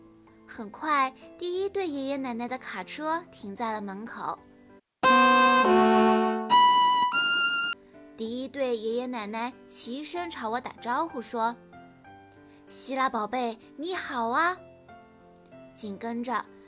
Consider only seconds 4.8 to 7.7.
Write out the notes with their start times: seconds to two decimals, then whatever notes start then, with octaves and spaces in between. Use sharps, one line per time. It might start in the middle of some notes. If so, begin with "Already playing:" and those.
5.04 B3 C5
5.66 A3 F#4
6.51 B5
7.15 F6